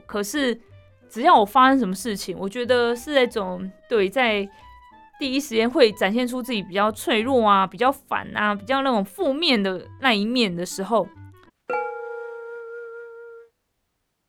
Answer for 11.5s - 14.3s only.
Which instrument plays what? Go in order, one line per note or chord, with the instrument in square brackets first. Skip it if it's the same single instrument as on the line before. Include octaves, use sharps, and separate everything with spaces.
[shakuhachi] A#4 [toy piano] B4 G#5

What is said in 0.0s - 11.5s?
可是只要我发生什么事情，我觉得是那种对在第一时间会展现出自己比较脆弱啊、比较烦啊、比较那种负面的那一面的时候，